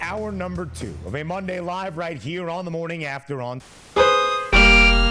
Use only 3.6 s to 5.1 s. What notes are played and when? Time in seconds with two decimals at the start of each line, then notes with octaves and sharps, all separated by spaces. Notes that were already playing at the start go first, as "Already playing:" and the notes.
3.96 G#4 B4 C5 D#6
4.53 F1 G3 A#3 F6 D7